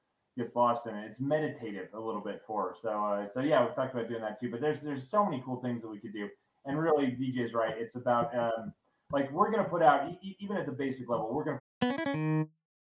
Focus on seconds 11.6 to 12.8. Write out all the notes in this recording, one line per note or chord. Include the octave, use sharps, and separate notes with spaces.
B3
C#4
E4
C#4
D#3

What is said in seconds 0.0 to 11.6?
gets lost in it. It's meditative a little bit for her. So uh, so yeah, we've talked about doing that too. But there's there's so many cool things that we could do. And really, DJ's right. It's about um, like we're going to put out e- even at the basic level, we're going to